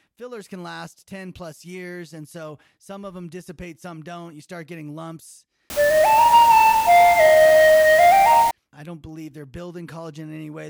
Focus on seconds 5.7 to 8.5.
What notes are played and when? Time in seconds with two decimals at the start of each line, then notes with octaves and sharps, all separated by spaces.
5.77 D5
5.90 D#5
6.05 A5
6.19 A#5
6.32 A#5
6.51 A5
6.87 F5
7.15 F5
7.20 D#5
7.99 F5
8.12 G5
8.26 A#5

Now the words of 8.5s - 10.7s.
I don't believe they're building collagen in any way.